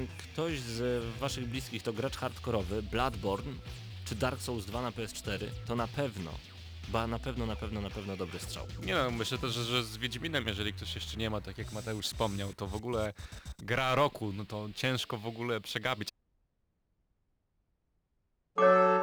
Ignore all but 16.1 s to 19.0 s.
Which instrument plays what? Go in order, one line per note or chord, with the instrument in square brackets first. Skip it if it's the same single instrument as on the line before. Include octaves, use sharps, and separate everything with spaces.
[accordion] F#3 A4 [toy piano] C#5 D6